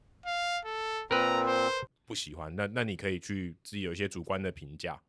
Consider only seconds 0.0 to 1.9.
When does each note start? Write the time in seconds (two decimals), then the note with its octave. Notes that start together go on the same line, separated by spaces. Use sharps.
0.26 F5
0.65 A4
1.11 A#2 C4 A#4 B4 A#5
1.46 C5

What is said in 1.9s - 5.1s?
不喜欢，那那你可以去自己有一些主观的评价。